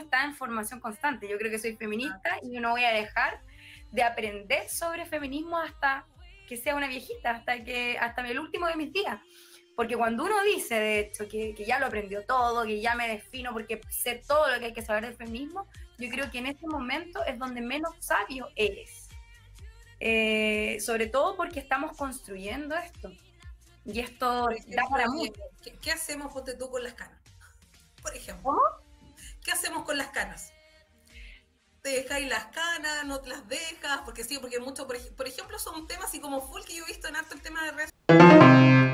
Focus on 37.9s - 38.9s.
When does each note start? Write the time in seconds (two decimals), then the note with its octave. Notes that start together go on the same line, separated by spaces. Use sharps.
38.09 E3
38.20 F3
38.30 D#4
38.41 C3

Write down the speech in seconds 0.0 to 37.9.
está en formación constante. Yo creo que soy feminista y yo no voy a dejar de aprender sobre feminismo hasta que sea una viejita, hasta que hasta el último de mis días. Porque cuando uno dice, de hecho, que, ya lo aprendió todo, que ya me defino porque sé todo lo que hay que saber del feminismo, yo creo que en este momento es donde menos sabio eres. Eh, sobre todo porque estamos construyendo esto. Y esto da para mucho. ¿qué, hacemos, ponte tú, con las canas? Por ejemplo. ¿Qué hacemos con las canas? Te dejáis las canas, no te las dejas, porque sí, porque mucho, por, por, ejemplo, son temas así como full que yo he visto en harto el tema de redes